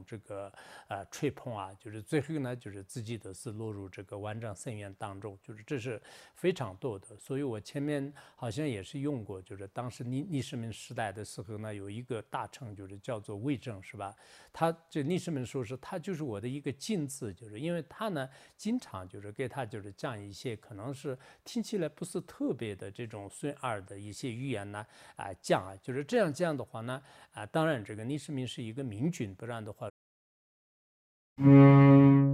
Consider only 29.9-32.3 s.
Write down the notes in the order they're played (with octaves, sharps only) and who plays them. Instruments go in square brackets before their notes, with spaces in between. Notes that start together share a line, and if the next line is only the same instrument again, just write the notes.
[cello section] C#3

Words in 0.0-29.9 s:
这个呃吹捧啊，就是最后呢，就是自己都是落入这个万丈深渊当中，就是这是非常多的。所以我前面好像也是用过，就是当时逆逆世民时代的时候呢，有一个大臣就是叫做魏征，是吧？他这逆世民说是他就是我的一个镜子，就是因为他呢经常就是给他就是讲一些可能是听起来不是特别的这种顺耳的一些语言呢啊讲啊，就是这样讲的话呢啊，当然这个逆世民是一个明君，不然的话。